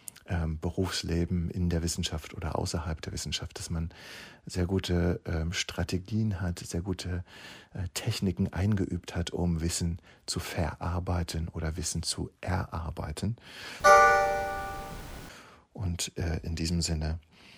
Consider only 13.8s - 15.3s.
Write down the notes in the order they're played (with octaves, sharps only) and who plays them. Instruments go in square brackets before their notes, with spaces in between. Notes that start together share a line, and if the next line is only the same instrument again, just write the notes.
[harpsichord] D4 G4 A4 A#4